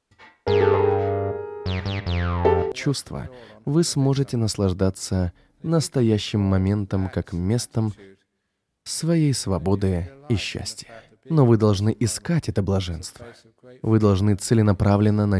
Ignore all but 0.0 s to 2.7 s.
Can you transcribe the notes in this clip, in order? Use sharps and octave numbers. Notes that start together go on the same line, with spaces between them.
G2 G#4 A#4
G4 A4
G#4 A#4
F#2
G2
F2
G4 A4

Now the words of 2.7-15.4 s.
чувство, вы сможете наслаждаться настоящим моментом как местом своей свободы и счастья. Но вы должны искать это блаженство. Вы должны целенаправленно на